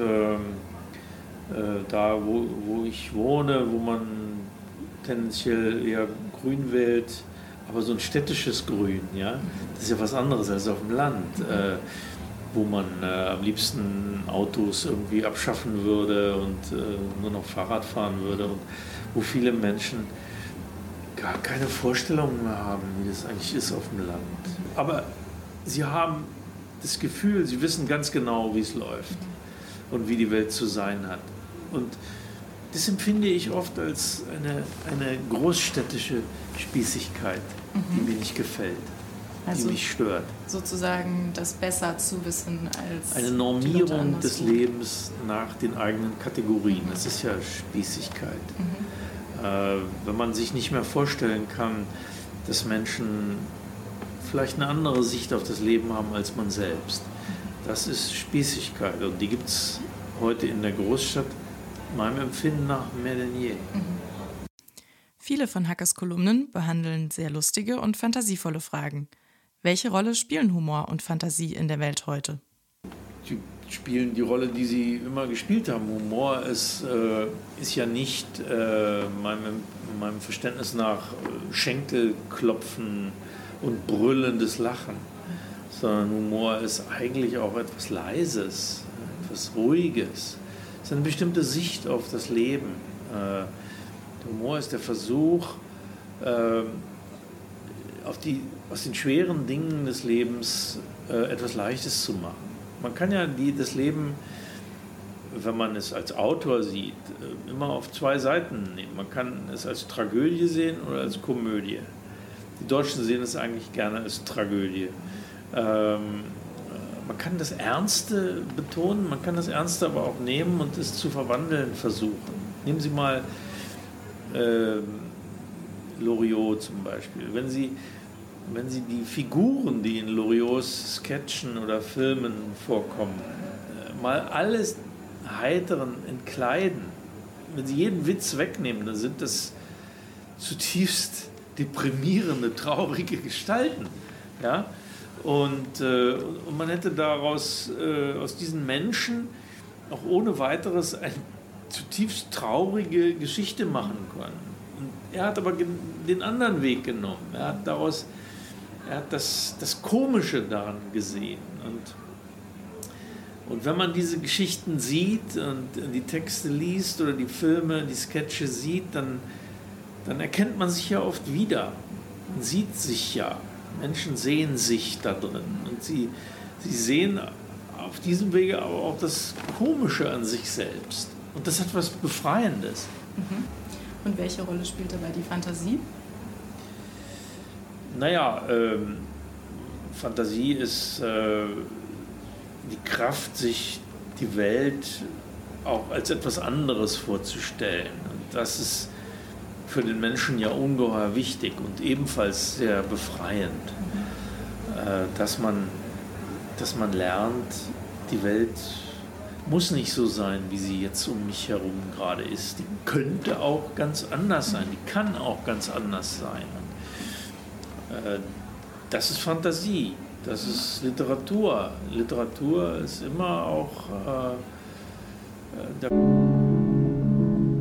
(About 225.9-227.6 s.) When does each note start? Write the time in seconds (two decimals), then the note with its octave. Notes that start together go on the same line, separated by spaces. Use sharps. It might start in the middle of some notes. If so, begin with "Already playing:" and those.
Already playing: G#3 D4 F#4
226.01 C#3
226.17 C#3
226.34 G#3
226.51 E3
226.68 C#3
226.85 C#3
227.02 G#3
227.19 E3
227.35 C#3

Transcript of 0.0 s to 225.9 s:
äh, da wo, wo ich wohne, wo man tendenziell eher grün wählt, aber so ein städtisches Grün, ja, das ist ja was anderes als auf dem Land, äh, wo man äh, am liebsten Autos irgendwie abschaffen würde und äh, nur noch Fahrrad fahren würde und wo viele Menschen gar keine Vorstellung mehr haben, wie das eigentlich ist auf dem Land. Aber sie haben das Gefühl, sie wissen ganz genau, wie es läuft und wie die Welt zu sein hat. Und das empfinde ich oft als eine, eine großstädtische Spießigkeit, mhm. die mir nicht gefällt. also die mich stört. Sozusagen das besser zu wissen als. Eine Normierung des Lebens nach den eigenen Kategorien. Mhm. Das ist ja Spießigkeit. Mhm. Äh, wenn man sich nicht mehr vorstellen kann, dass Menschen vielleicht eine andere Sicht auf das Leben haben als man selbst. Das ist Spießigkeit und die gibt es heute in der Großstadt meinem Empfinden nach mehr denn je. Mhm. Viele von Hackers Kolumnen behandeln sehr lustige und fantasievolle Fragen. Welche Rolle spielen Humor und Fantasie in der Welt heute? Die spielen die Rolle, die sie immer gespielt haben. Humor ist, äh, ist ja nicht äh, meinem, meinem Verständnis nach äh, Schenkelklopfen und brüllendes Lachen, sondern Humor ist eigentlich auch etwas Leises, etwas Ruhiges. Ist eine bestimmte Sicht auf das Leben. Äh, Humor ist der Versuch, äh, auf die, aus den schweren Dingen des Lebens äh, etwas Leichtes zu machen. Man kann ja die, das Leben, wenn man es als Autor sieht, äh, immer auf zwei Seiten nehmen. Man kann es als Tragödie sehen oder als Komödie. Die Deutschen sehen es eigentlich gerne als Tragödie. Ähm, man kann das Ernste betonen, man kann das Ernste aber auch nehmen und es zu verwandeln versuchen. Nehmen Sie mal äh, Loriot zum Beispiel. Wenn Sie, wenn Sie die Figuren, die in Loriots Sketchen oder Filmen vorkommen, äh, mal alles Heiteren entkleiden, wenn Sie jeden Witz wegnehmen, dann sind das zutiefst deprimierende, traurige Gestalten. Ja? Und, äh, und man hätte daraus, äh, aus diesen Menschen, auch ohne weiteres, ein zutiefst traurige Geschichte machen können. Und er hat aber den anderen Weg genommen. Er hat daraus, er hat das, das Komische daran gesehen. Und, und wenn man diese Geschichten sieht und die Texte liest oder die Filme, die Sketche sieht, dann, dann erkennt man sich ja oft wieder. Man sieht sich ja. Menschen sehen sich da drin. Und sie, sie sehen auf diesem Wege aber auch das Komische an sich selbst. Und das hat was Befreiendes. Mhm. Und welche Rolle spielt dabei die Fantasie? Naja, ähm, Fantasie ist äh, die Kraft, sich die Welt auch als etwas anderes vorzustellen. Und das ist für den Menschen ja ungeheuer wichtig und ebenfalls sehr befreiend, äh, dass, man, dass man lernt, die Welt muss nicht so sein, wie sie jetzt um mich herum gerade ist. Die könnte auch ganz anders sein. Die kann auch ganz anders sein. Äh, das ist Fantasie. Das ist Literatur. Literatur ist immer auch äh, der